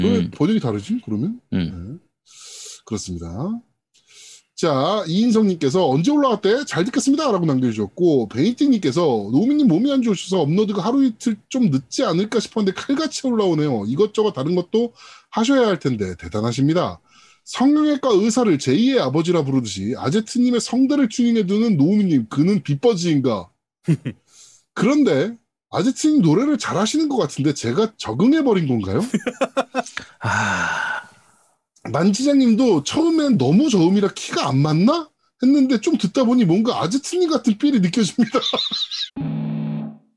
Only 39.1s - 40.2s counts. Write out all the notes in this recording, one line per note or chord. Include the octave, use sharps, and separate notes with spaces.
D#3 A3 C4 C#4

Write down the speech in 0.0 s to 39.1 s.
음, 번역이 다르지? 그러면? 음. 네. 그렇습니다. 자, 이인성님께서 언제 올라왔대? 잘 듣겠습니다. 라고 남겨주셨고, 베이팅님께서 노미님 몸이 안 좋으셔서 업로드가 하루 이틀 좀 늦지 않을까 싶었는데 칼같이 올라오네요. 이것저것 다른 것도 하셔야 할 텐데 대단하십니다. 성형외과 의사를 제2의 아버지라 부르듯이 아제트님의 성대를 튜닝해두는 노미님, 그는 비버지인가? 그런데 아제트님 노래를 잘하시는 것 같은데 제가 적응해버린 건가요? 아 만지장님도 처음엔 너무 저음이라 키가 안 맞나? 했는데 좀 듣다 보니 뭔가 아제트님 같은 feel이 느껴집니다.